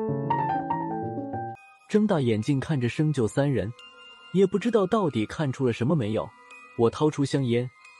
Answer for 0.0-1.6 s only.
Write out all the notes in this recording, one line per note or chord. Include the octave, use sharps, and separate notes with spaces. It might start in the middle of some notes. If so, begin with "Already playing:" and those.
Already playing: A3 A5
C#3
E3
A#5
E3 A5
G5
C#4
G5
E3 A#5
A5
A3 G5
A#2
C#4
A#2 G5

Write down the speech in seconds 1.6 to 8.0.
睁大眼睛看着生就三人，也不知道到底看出了什么没有。我掏出香烟，